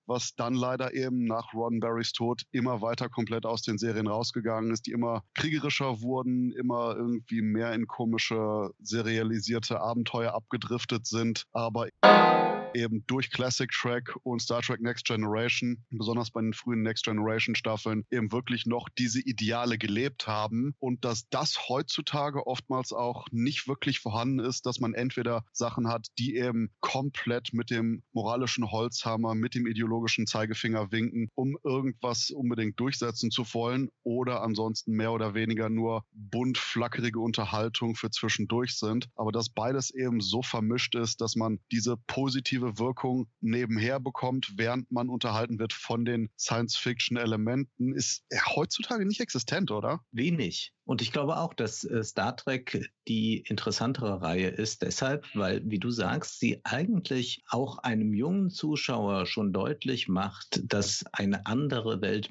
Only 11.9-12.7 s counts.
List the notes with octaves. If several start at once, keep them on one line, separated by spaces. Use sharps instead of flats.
D#3 F3 G#3 B3